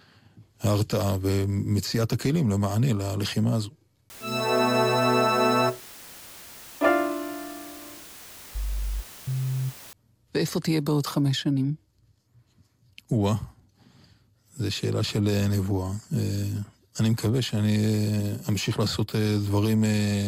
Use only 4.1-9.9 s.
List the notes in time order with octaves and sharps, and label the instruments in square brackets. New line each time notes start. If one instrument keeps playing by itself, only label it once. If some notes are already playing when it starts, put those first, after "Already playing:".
[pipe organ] B2 A3 E6
[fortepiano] D4 E4 F4 D5 F5
[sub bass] G1
C3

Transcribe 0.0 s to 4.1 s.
ההרתעה ומציאת הכלים למענה ללחימה הזו.